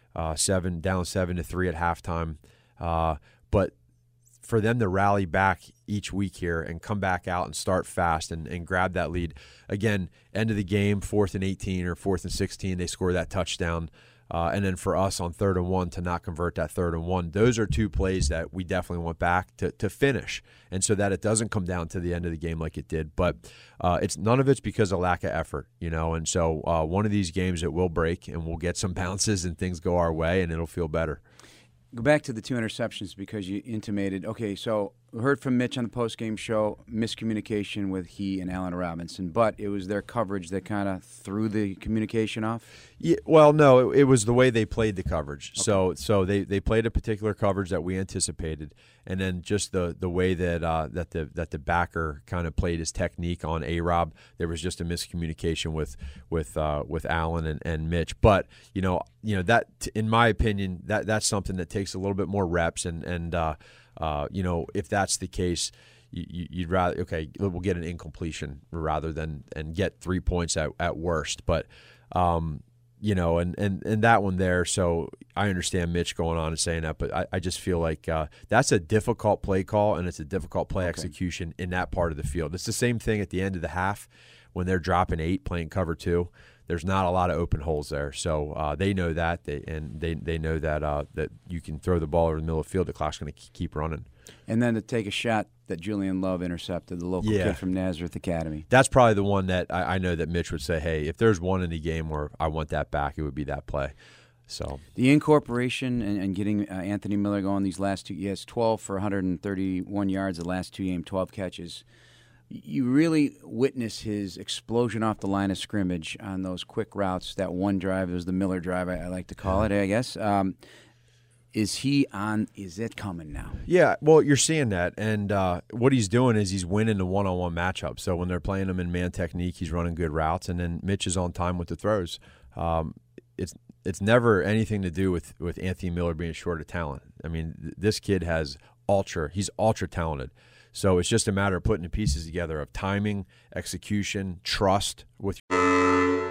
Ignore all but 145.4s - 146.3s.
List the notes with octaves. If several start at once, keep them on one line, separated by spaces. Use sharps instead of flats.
F#2 A4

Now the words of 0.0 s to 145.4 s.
uh, seven down seven to three at halftime, uh, but for them to rally back each week here and come back out and start fast and, and grab that lead again, end of the game, fourth and 18 or fourth and 16, they score that touchdown. Uh, and then for us on third and one to not convert that third and one, those are two plays that we definitely want back to, to finish, and so that it doesn't come down to the end of the game like it did. But uh, it's none of it's because of lack of effort, you know. And so uh, one of these games it will break, and we'll get some bounces, and things go our way, and it'll feel better. Go back to the two interceptions because you intimated. Okay, so heard from Mitch on the post game show miscommunication with he and Allen Robinson, but it was their coverage that kind of threw the communication off. Yeah, well, no, it, it, was the way they played the coverage. Okay. So, so they, they played a particular coverage that we anticipated, and then just the, the way that uh, that the that the backer kind of played his technique on A Rob, there was just a miscommunication with with uh, with Allen and, and Mitch. But you know, you know that in my opinion, that that's something that takes a little bit more reps and and. Uh, uh, you know, if that's the case, you, would rather okay, we'll get an incompletion rather than and get three points at, at worst. But um, you know, and, and and that one there. So I understand Mitch going on and saying that, but I, I just feel like uh, that's a difficult play call and it's a difficult play okay. execution in that part of the field. It's the same thing at the end of the half when they're dropping eight playing cover two there's not a lot of open holes there. So uh, they know that, they, and they, they know that uh, that you can throw the ball over the middle of the field. The clock's going to keep running. And then to take a shot that Julian Love intercepted, the local Yeah. kid from Nazareth Academy. That's probably the one that I, I know that Mitch would say, "Hey, if there's one in the game where I want that back, it would be that play." So The incorporation and, and getting uh, Anthony Miller going these last two, yes, 12 for 131 yards the last two games, 12 catches. You really witness his explosion off the line of scrimmage on those quick routes. That one drive it was the Miller drive, I, I like to call it, I guess. Um, is he on? Is it coming now? Yeah, well, you're seeing that, and uh, what he's doing is he's winning the one-on-one matchup. So when they're playing him in man technique, he's running good routes, and then Mitch is on time with the throws. Um, it's it's never anything to do with with Anthony Miller being short of talent. I mean, th- this kid has ultra. He's ultra talented. So it's just a matter of putting the pieces together of timing, execution, trust with